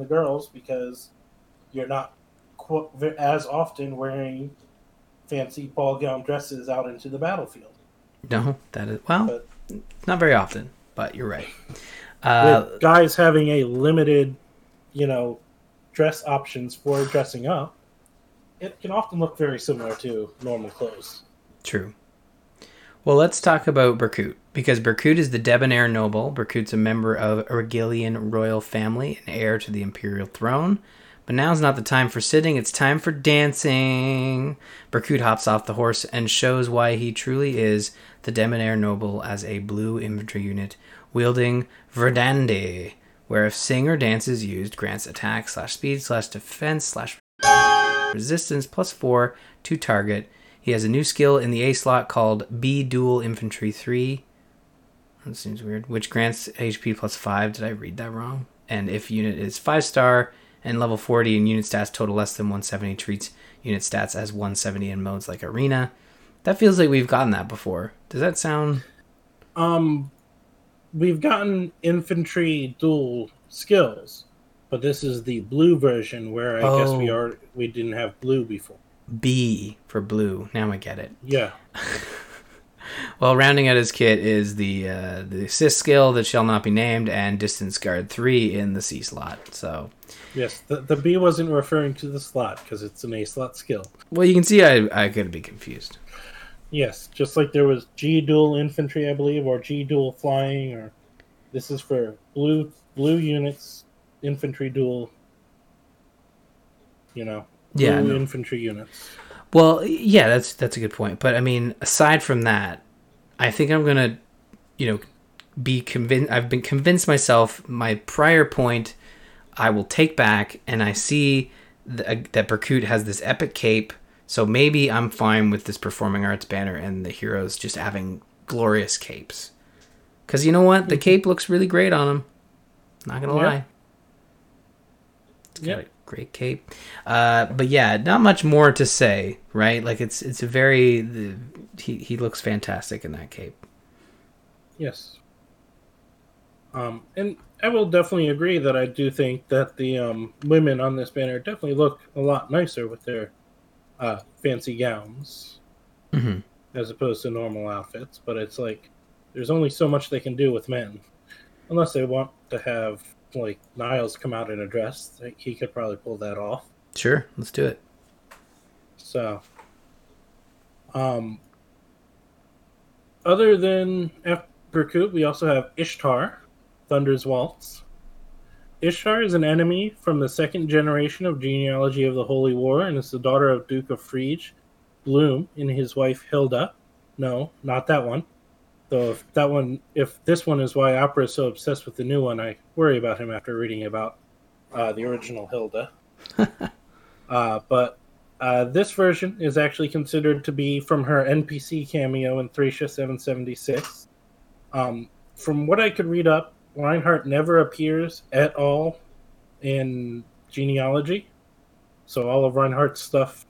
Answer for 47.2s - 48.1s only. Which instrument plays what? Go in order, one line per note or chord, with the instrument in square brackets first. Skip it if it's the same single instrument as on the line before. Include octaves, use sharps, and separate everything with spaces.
[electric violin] G#4 G6 [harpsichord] C#5 G5 G#5